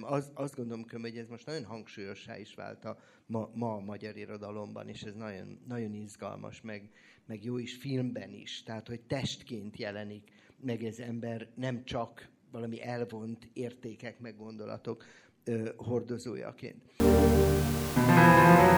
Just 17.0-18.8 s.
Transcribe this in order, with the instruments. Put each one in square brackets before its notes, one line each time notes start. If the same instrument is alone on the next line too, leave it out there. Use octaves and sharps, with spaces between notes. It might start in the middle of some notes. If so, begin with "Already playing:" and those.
Already playing: [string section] D#2 D3 G3 A#3 [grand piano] A#2
[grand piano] B2
F3
E3
F3
F3
F#3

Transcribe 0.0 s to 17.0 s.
Az, azt gondolom, hogy ez most nagyon hangsúlyossá is vált a, ma, ma a magyar irodalomban, és ez nagyon, nagyon izgalmas, meg, meg jó is filmben is. Tehát, hogy testként jelenik meg ez ember, nem csak valami elvont értékek, meg gondolatok ö, hordozójaként.